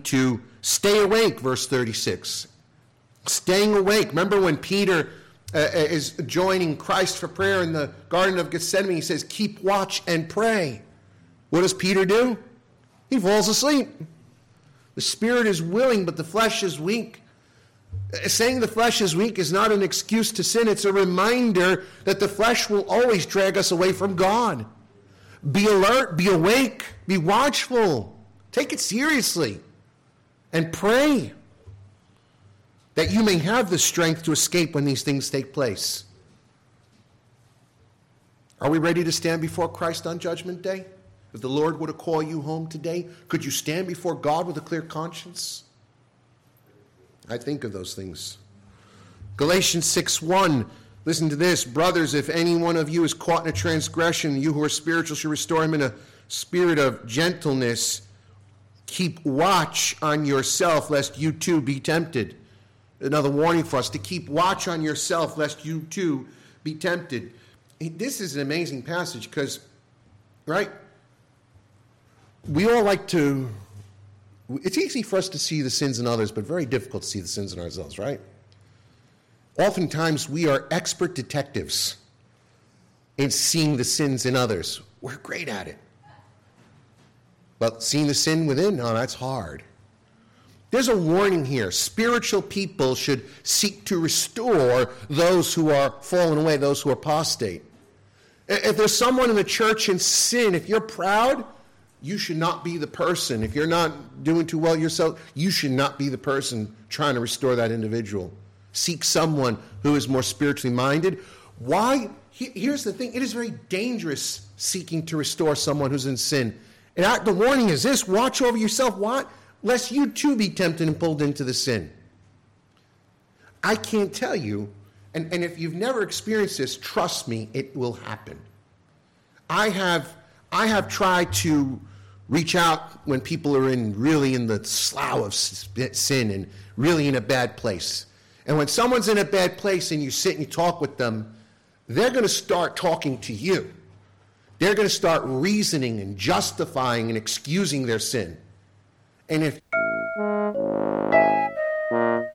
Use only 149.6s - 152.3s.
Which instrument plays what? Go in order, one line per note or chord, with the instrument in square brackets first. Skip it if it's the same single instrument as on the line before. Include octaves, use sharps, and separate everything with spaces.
[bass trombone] A1 [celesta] E5 F6 C#7
[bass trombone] G#3
[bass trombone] G#1 [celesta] C#5
[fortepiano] E5 [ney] G#5
[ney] D#5
[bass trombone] A#2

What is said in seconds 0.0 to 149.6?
to stay awake, verse 36. Staying awake. Remember when Peter uh, uh, is joining Christ for prayer in the Garden of Gethsemane, he says, Keep watch and pray. What does Peter do? He falls asleep. The spirit is willing, but the flesh is weak. Uh, saying the flesh is weak is not an excuse to sin, it's a reminder that the flesh will always drag us away from God. Be alert, be awake, be watchful. Take it seriously and pray that you may have the strength to escape when these things take place. Are we ready to stand before Christ on Judgment Day? If the Lord were to call you home today, could you stand before God with a clear conscience? I think of those things. Galatians 6 1 Listen to this, brothers, if any one of you is caught in a transgression, you who are spiritual should restore him in a spirit of gentleness. Keep watch on yourself, lest you too be tempted. Another warning for us to keep watch on yourself, lest you too be tempted. This is an amazing passage because, right? We all like to, it's easy for us to see the sins in others, but very difficult to see the sins in ourselves, right? Oftentimes, we are expert detectives in seeing the sins in others. We're great at it. But seeing the sin within, no, that's hard. There's a warning here. Spiritual people should seek to restore those who are fallen away, those who are apostate. If there's someone in the church in sin, if you're proud, you should not be the person. If you're not doing too well yourself, you should not be the person trying to restore that individual. Seek someone who is more spiritually minded. Why? Here's the thing it is very dangerous seeking to restore someone who's in sin. And the warning is this watch over yourself. What? Lest you too be tempted and pulled into the sin. I can't tell you, and, and if you've never experienced this, trust me, it will happen. I have I have tried to reach out when people are in really in the slough of sin and really in a bad place. And when someone's in a bad place and you sit and you talk with them, they're going to start talking to you. They're going to start reasoning and justifying and excusing their sin. And if